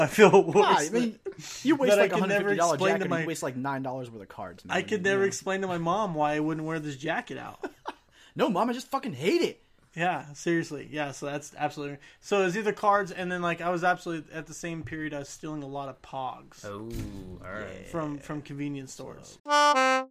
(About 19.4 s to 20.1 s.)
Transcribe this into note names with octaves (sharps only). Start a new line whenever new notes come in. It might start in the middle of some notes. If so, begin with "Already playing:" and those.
D4
C4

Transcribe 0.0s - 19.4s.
I feel worse. Ah, I mean, you waste like a hundred dollar explain to jacket, and my- you waste like nine dollars worth of cards. Man. I could never Yeah. explain to my mom why I wouldn't wear this jacket out. No, mom, I just fucking hate it. Yeah, seriously. Yeah, so that's absolutely. So it was either cards, and then like I was absolutely at the same period I was stealing a lot of Pogs oh, all right. from from convenience stores.